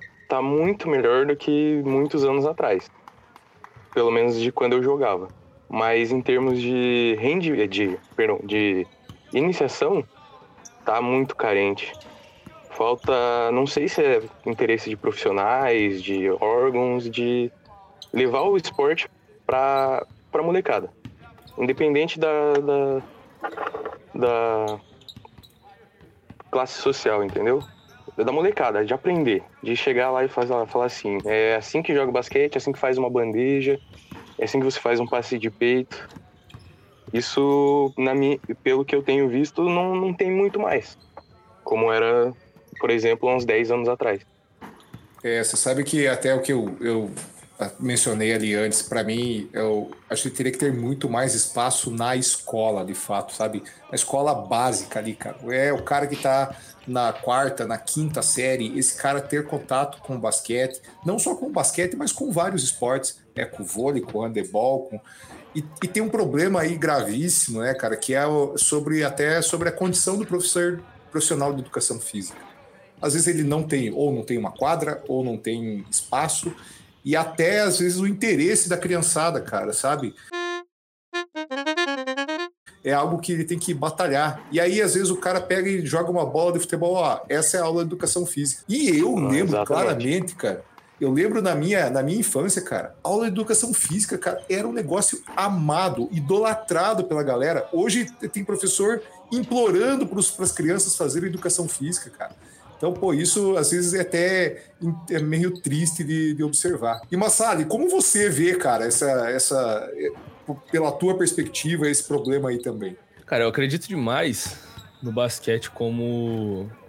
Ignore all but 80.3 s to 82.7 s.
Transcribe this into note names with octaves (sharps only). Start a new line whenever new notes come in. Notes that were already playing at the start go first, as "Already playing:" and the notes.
F4
F4
D#4
C4
C#4
D#4
F4
C#4
C4
C4
C#4
D#4
F4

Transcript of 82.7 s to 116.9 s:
É algo que ele tem que batalhar. E aí, às vezes, o cara pega e joga uma bola de futebol, ó, essa é a aula de educação física. E eu ah, lembro exatamente. claramente, cara. Eu lembro na minha, na minha infância, cara, aula de educação física, cara, era um negócio amado, idolatrado pela galera. Hoje tem professor implorando para as crianças fazerem educação física, cara. Então, pô, isso às vezes é até é meio triste de, de observar. E Massali, como você vê, cara, essa, essa, pela tua perspectiva, esse problema aí também? Cara, eu acredito demais no basquete como,